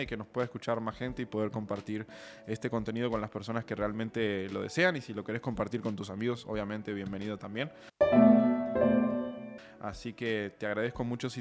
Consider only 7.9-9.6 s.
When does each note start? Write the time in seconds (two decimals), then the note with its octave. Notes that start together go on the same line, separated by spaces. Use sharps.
8.01 D5
8.12 B2 A3 E5
8.75 C5
8.80 B2 A3 D5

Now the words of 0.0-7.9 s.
y que nos pueda escuchar más gente y poder compartir este contenido con las personas que realmente lo desean y si lo querés compartir con tus amigos, obviamente bienvenido también.